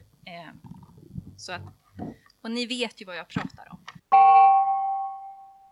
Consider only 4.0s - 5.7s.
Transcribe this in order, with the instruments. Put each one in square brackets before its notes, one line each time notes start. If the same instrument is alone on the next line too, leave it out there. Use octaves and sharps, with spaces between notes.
[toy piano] G5 C#6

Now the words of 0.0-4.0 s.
Eh, så att, och ni vet ju vad jag pratar om.